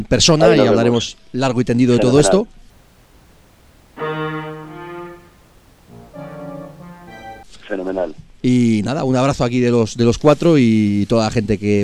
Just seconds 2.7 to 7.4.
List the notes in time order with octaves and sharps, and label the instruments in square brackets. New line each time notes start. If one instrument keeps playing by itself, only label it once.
[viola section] D#3
F3
[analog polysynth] A#1 A#2
D3 D#3 F3 C#4 D5
F3
A#1 A2 G5 B6